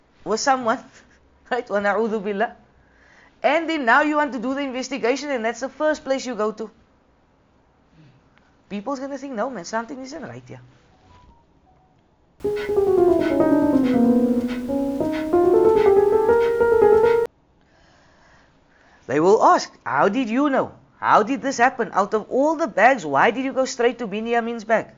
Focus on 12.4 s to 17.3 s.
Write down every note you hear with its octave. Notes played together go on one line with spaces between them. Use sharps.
G#4
G#4
G4
F#4
F4
E4
D#4
C#4
D#4
D4
D4
C4
B3
A#3
B3
C#4
D#4
F4
F#4
A4
A4
G#4
G4
G#4
A4
A#4
A#4
A4
G#4
A4
A#4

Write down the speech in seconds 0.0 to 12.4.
with someone, right? وَنَعُوذُ billah. And then now you want to do the investigation and that's the first place you go to. People's going to think, no man, something isn't right here.